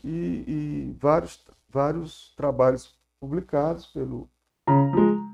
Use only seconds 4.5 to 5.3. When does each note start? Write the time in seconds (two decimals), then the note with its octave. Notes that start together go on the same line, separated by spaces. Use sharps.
4.67 C#3 A#5
4.93 F3 G#3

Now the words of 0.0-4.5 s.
e, e vários, vários trabalhos publicados pelo